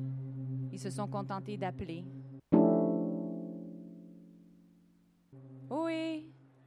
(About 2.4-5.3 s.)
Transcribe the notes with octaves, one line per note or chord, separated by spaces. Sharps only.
F3 A3 C#4 D4 E4 G4